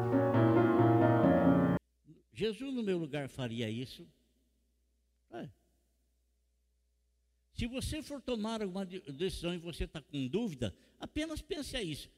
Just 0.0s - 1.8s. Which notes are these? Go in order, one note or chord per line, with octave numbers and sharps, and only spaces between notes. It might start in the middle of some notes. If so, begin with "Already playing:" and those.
Already playing: A#2 F#4
A#2 C#4
A#2 E4
A#2 F4
A#2 E4
A#2 D#4
F2 C#4
C#3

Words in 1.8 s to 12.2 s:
Jesus no meu lugar faria isso? É. Se você for tomar alguma decisão e você está com dúvida, apenas pense a isso.